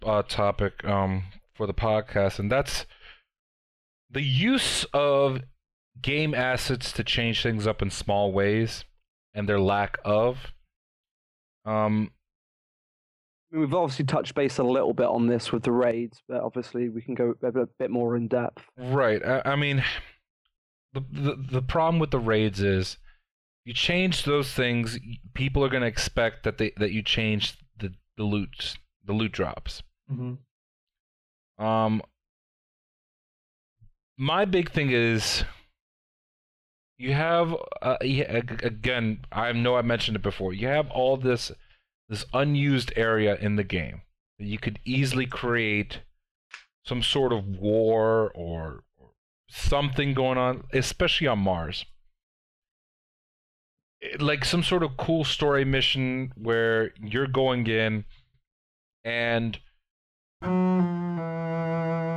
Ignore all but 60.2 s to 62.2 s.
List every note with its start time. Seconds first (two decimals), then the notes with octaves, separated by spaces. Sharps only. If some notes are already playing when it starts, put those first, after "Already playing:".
60.42 F#3
60.79 F3
61.17 E3